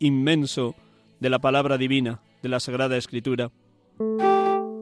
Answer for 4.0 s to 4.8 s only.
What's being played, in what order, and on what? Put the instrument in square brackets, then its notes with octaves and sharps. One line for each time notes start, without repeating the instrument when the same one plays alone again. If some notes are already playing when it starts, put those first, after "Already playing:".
Already playing: [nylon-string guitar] A3
[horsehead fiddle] G4